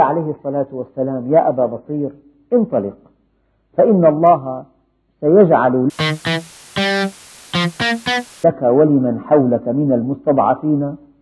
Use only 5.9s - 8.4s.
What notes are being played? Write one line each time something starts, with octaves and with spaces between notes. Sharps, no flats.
D#3
E3
G3
F3
A#3
B3